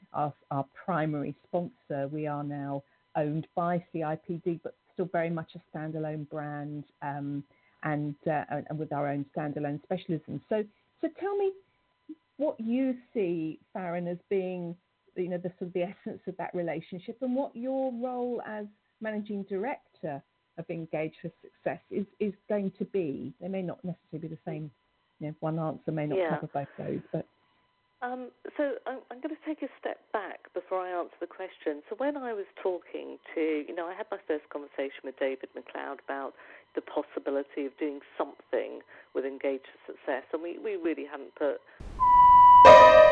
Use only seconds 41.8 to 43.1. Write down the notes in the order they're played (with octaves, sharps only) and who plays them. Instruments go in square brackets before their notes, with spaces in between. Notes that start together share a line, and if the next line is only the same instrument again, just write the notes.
[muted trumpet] B5
[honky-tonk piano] C5 D5 D#5